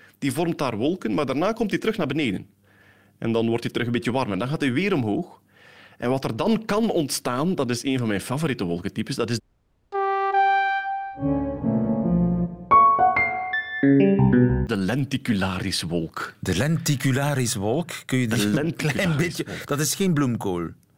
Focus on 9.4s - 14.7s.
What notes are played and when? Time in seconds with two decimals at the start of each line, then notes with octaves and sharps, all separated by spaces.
9.94 G4
10.34 G5
11.19 D2 D3 C#4
11.63 B2 D3 F3 A3 A#3 C#4
12.04 B1 F3
12.71 C#6
12.99 F#5
13.16 C7
13.53 A6
13.83 C#3
14.00 G3
14.19 C2
14.33 B2
14.50 C2